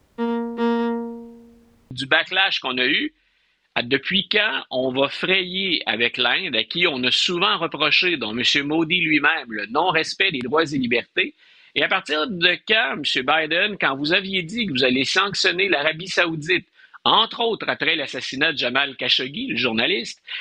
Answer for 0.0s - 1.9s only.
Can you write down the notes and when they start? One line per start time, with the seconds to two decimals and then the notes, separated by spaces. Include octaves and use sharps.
0.18 A#3
0.58 A#3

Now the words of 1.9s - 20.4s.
du backlash qu'on a eu? Ah, Depuis quand on va frayer avec l'Inde, à qui on a souvent reproché, dont M. Modi lui-même, le non-respect des droits et libertés? Et à partir de quand, M. Biden, quand vous aviez dit que vous allez sanctionner l'Arabie saoudite, entre autres après l'assassinat de Jamal Khashoggi, le journaliste,